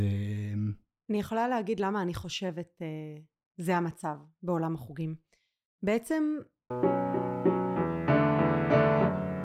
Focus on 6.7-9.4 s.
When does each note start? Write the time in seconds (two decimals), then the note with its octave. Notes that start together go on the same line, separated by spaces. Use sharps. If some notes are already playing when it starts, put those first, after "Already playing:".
Already playing: B2
6.83 F#3 C#4
7.14 B2
7.45 F#3 C#4
7.76 E2
8.08 D3 A3 D4
8.39 E2
8.70 D3 A3 D4
9.01 F#2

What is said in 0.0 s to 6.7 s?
אמ, אני יכולה להגיד למה אני חושבת אה, זה המצב בעולם החוגים. בעצם